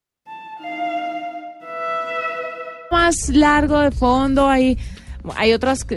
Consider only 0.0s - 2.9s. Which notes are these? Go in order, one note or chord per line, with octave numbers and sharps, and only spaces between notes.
A5
D#4 F5
B4 E5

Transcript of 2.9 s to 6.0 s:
más largo de fondo, hay, hay otras